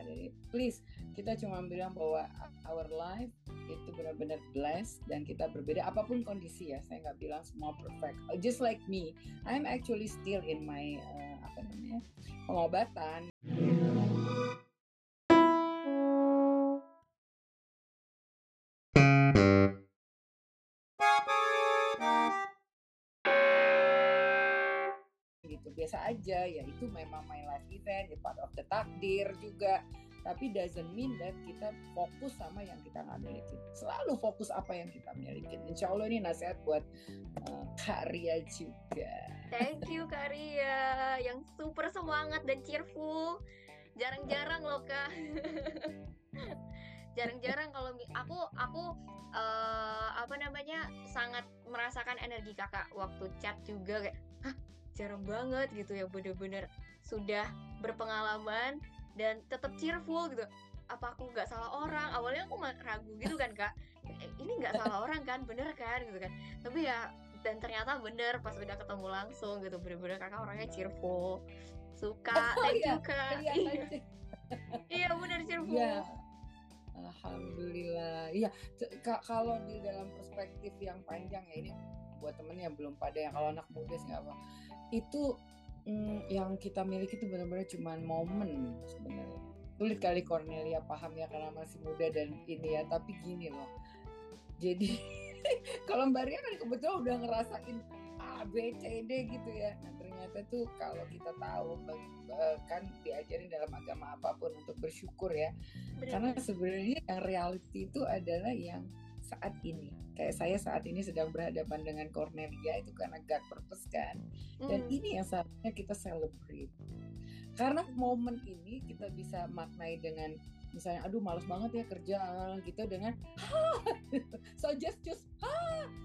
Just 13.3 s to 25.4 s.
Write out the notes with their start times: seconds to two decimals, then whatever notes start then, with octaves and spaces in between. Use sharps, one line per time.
13.41 A#2 D3 E3 F3 B3
13.77 A#2 D#3 G#3 B3
14.08 B4 D6 D#6
15.30 E4
15.86 C#4
18.96 C#3
19.35 G2
21.01 G#4 F5 G#5 C#6 D#6
21.28 G#4 A4 C#5 D6 D#6
21.99 A#3 D#4 G4 D6
22.28 G4
23.26 G4 C#5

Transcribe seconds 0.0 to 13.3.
Jadi please kita cuma bilang bahwa our life itu benar-benar blessed dan kita berbeda apa pun kondisi ya. Saya nggak bilang semua perfect. Just like me I'm actually still in my uh, apa namanya pengobatan